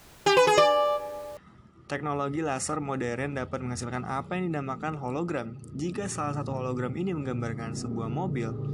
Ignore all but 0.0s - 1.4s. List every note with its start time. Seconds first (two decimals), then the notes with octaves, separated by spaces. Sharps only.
0.26 G4
0.37 B4
0.47 G#4
0.58 D5